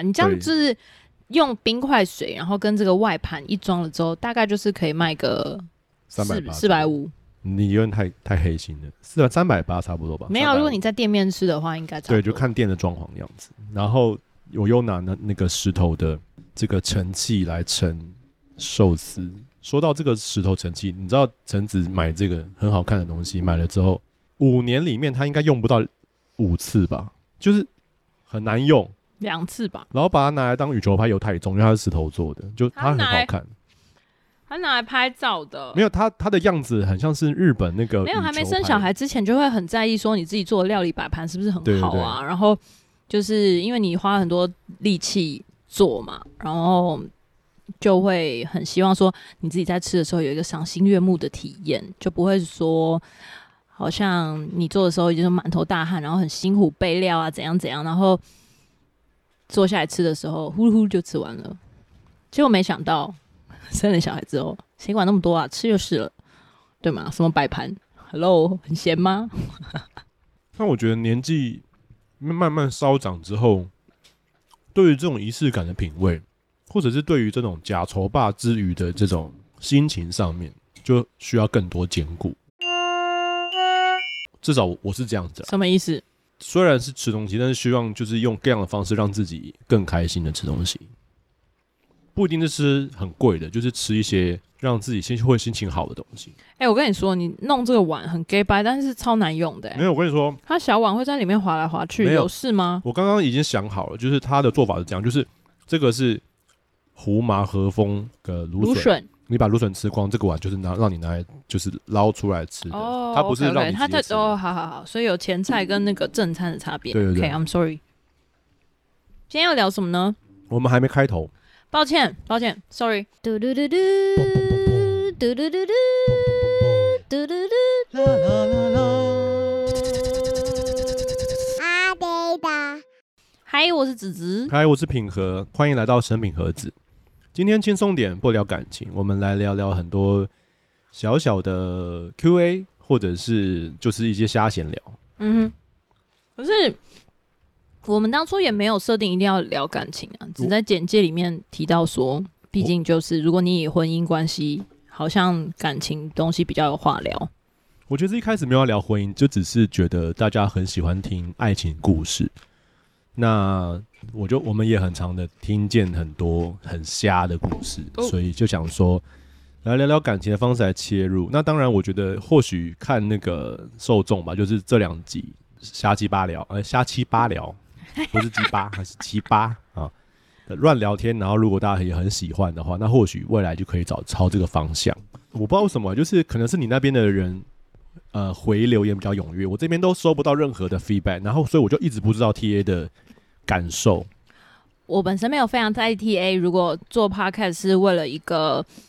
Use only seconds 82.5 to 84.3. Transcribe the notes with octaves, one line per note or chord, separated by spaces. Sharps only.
F4 F7
F#4 F#7
C#7
D7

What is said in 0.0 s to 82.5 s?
你这样就是用冰块水，然后跟这个外盘一装了之后，大概就是可以卖个四四百五。你有点太太黑心了，是吧？三百八差不多吧。没有，如果你在店面吃的话，应该对，就看店的装潢样子。然后我又拿那那个石头的这个盛器来盛寿司。说到这个石头盛器，你知道橙子买这个很好看的东西，买了之后五年里面他应该用不到五次吧，就是很难用两次吧。然后把它拿来当羽球拍有太重，因为它是石头做的，就它很好看。他拿来拍照的，没有他他的样子很像是日本那个。没有还没生小孩之前就会很在意说你自己做的料理摆盘是不是很好啊？对对对，然后就是因为你花很多力气做嘛，然后就会很希望说你自己在吃的时候有一个赏心悦目的体验，就不会说好像你做的时候已经是满头大汗，然后很辛苦备料啊怎样怎样，然后坐下来吃的时候呼噜呼就吃完了，结果没想到。生了小孩之后，谁管那么多啊？吃就是了，对吗？什么摆盘？Hello，很闲吗？那我觉得年纪慢慢稍长之后，对于这种仪式感的品味，或者是对于这种假愁霸之余的这种心情上面，就需要更多兼顾。